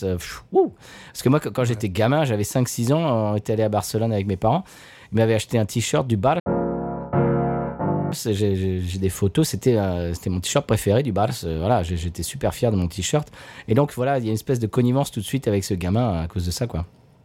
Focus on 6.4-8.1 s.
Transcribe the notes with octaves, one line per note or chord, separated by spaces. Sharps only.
C#2 C#3 F3 A#3
C#2 C#3 F3 A#3
G1 G2 F3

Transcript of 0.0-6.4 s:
euh, pff. Parce que moi, quand, quand j'étais gamin, j'avais 5-6 ans, on était allé à Barcelone avec mes parents. Ils m'avaient acheté un t-shirt du Bars.